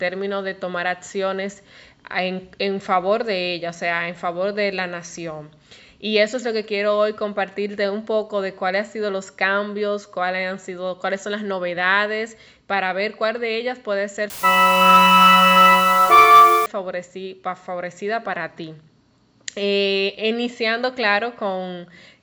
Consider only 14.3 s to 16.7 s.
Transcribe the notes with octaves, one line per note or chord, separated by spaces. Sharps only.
F#3 B5 E6
F4 A4 C#6 D6